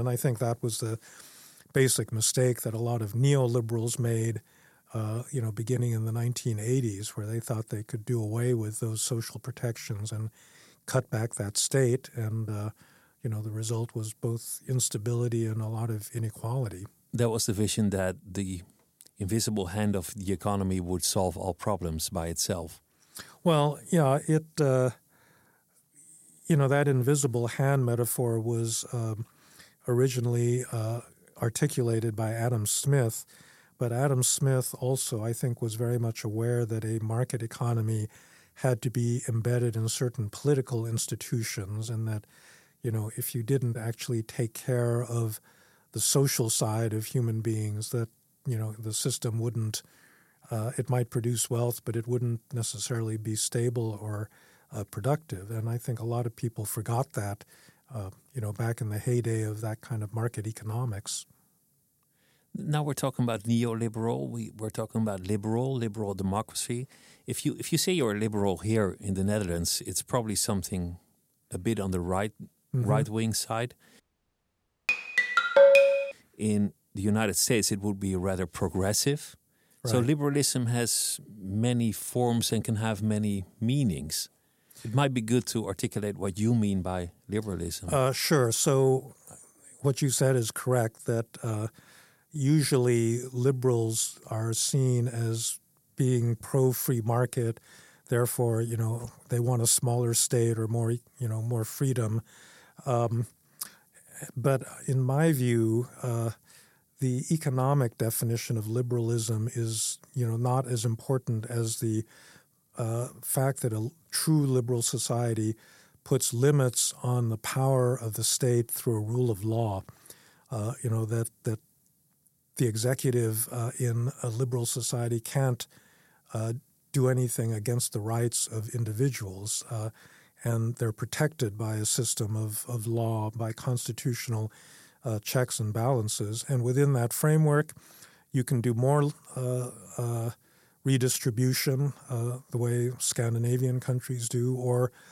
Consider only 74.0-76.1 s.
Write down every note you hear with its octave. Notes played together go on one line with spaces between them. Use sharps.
D#7
B6
F6
C#5
D#7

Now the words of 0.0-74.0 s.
And I think that was the basic mistake that a lot of neoliberals made, uh, you know, beginning in the 1980s, where they thought they could do away with those social protections and cut back that state. And, uh, you know, the result was both instability and a lot of inequality. That was the vision that the invisible hand of the economy would solve all problems by itself. Well, yeah, it, uh, you know, that invisible hand metaphor was um, originally uh, articulated by Adam Smith. But Adam Smith also, I think, was very much aware that a market economy had to be embedded in certain political institutions and that, you know, if you didn't actually take care of the social side of human beings, that you know the system wouldn't. Uh, it might produce wealth, but it wouldn't necessarily be stable or uh, productive. And I think a lot of people forgot that, uh, you know, back in the heyday of that kind of market economics. Now we're talking about neoliberal. We, we're talking about liberal, liberal democracy. If you if you say you're a liberal here in the Netherlands, it's probably something a bit on the right mm-hmm. right wing side.